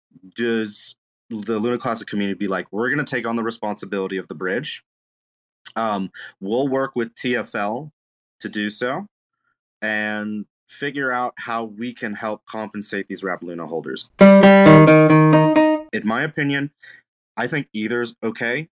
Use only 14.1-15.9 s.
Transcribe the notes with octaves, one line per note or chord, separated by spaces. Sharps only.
G3
G3
D#3
D#3
D#3
D#4
D#4